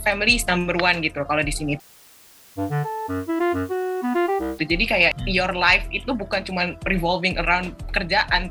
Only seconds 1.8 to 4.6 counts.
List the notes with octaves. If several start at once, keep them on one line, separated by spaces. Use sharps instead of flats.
G2
D3
A4
F#2
E4
F4
F#2
F#4
B3
F4
G4
C2